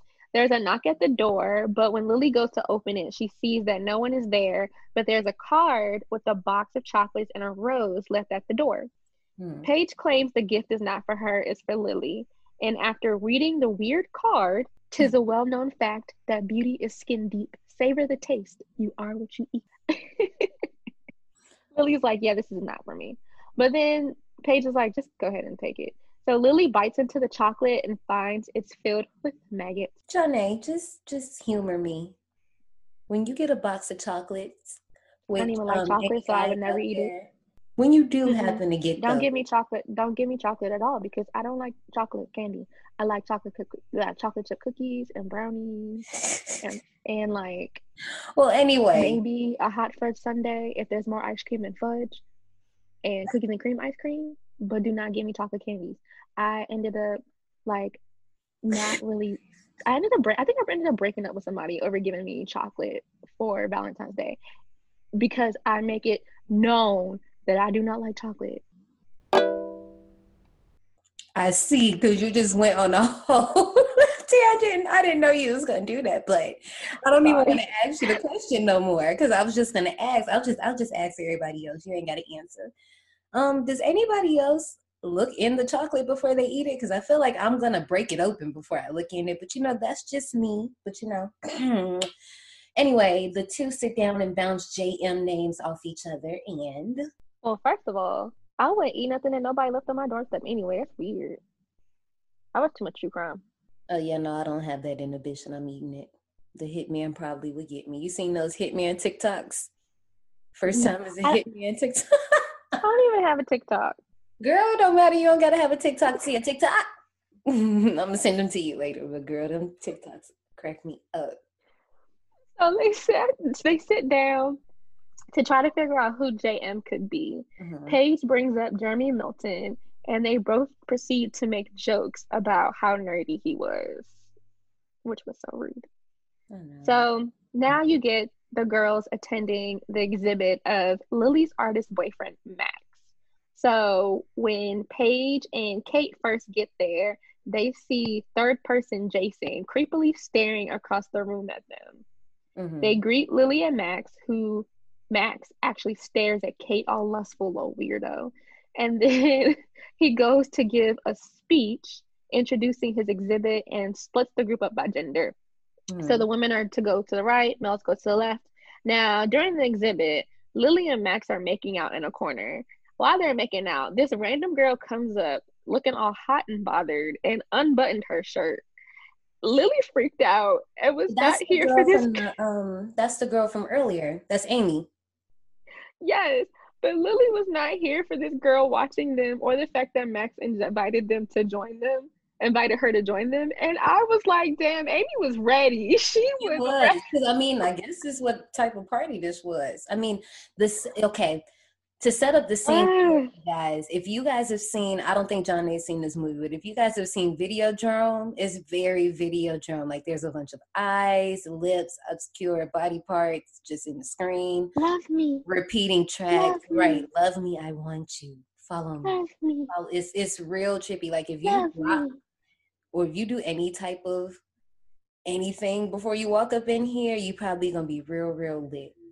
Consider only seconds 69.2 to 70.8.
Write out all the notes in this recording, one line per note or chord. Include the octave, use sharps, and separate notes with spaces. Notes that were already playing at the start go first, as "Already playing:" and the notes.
G3 E4 B4